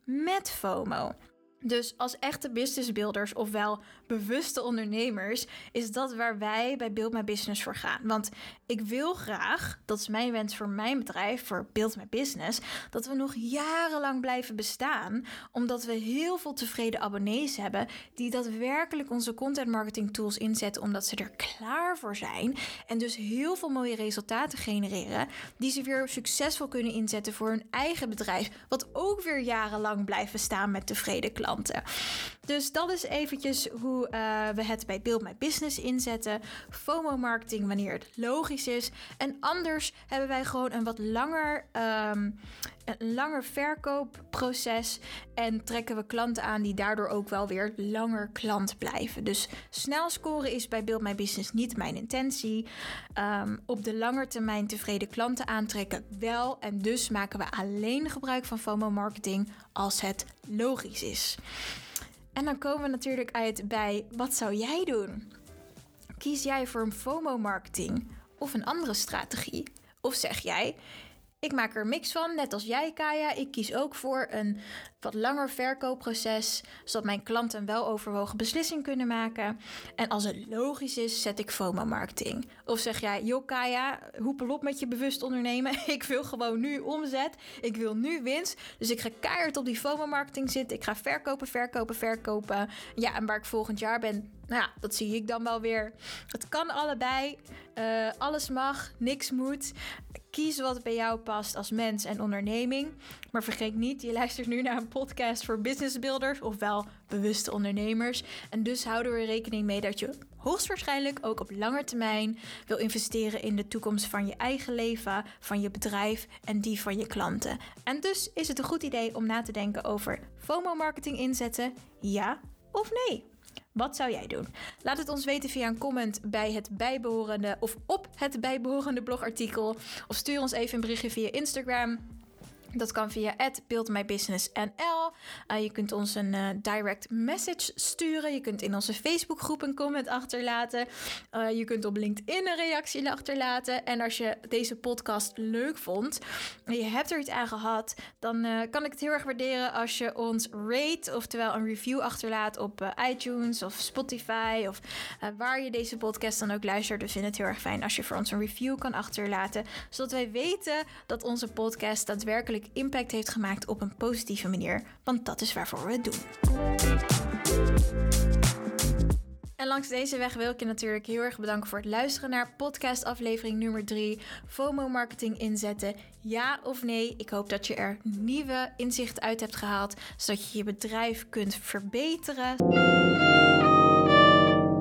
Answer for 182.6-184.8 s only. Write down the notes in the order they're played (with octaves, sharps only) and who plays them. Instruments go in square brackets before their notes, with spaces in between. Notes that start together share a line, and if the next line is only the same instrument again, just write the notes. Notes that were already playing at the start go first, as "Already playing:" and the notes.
Already playing: [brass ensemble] G#1 F#2 F3 B3
[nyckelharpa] F5
[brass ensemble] F#1 F#2 D#3 [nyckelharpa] F5
[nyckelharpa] D#5
D5